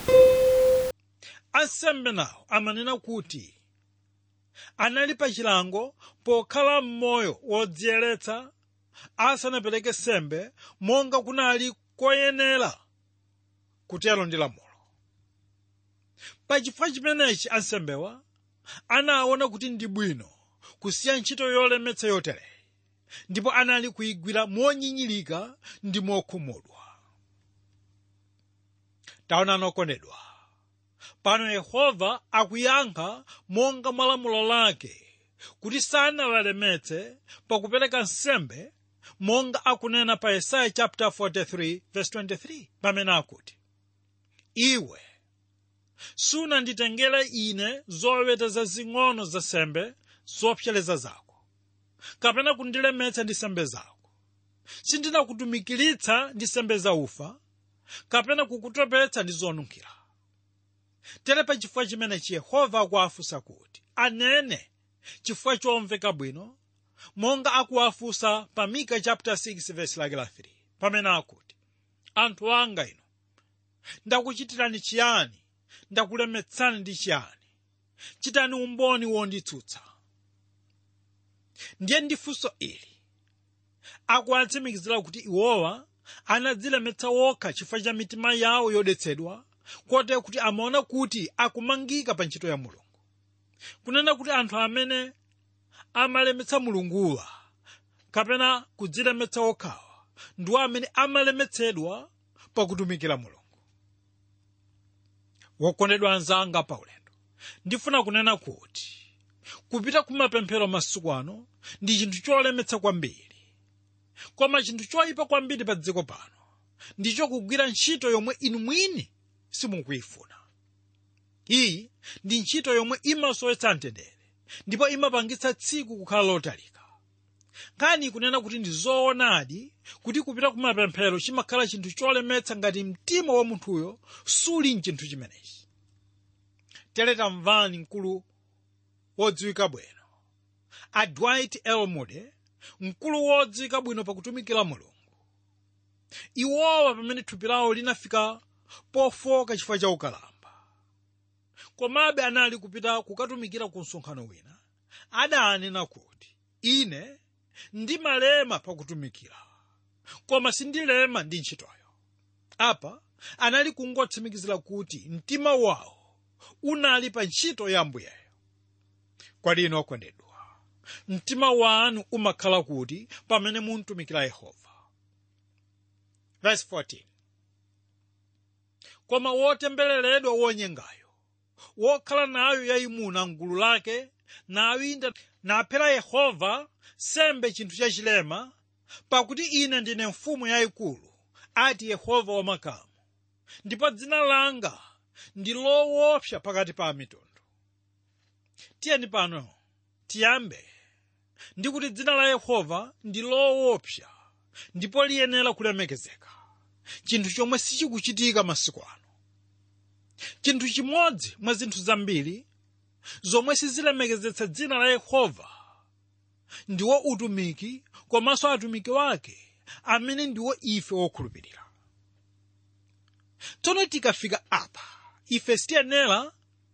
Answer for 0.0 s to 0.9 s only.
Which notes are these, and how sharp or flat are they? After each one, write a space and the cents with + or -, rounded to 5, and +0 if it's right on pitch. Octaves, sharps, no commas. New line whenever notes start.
C5 -25